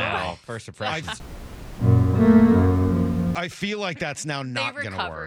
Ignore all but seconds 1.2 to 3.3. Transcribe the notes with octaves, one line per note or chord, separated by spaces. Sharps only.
F#2 A#2
A3 A#3
F#2
F3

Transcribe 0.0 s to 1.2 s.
now. First I, impressions.